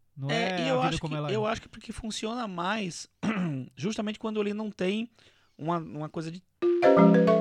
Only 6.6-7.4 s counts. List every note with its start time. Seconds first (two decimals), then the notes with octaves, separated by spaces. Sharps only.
6.62 F4
6.82 C#4 G4 B4 C5 D#5 F5
6.97 F3 G#3 C#4 G4
7.14 B4
7.27 A4 E5 C#6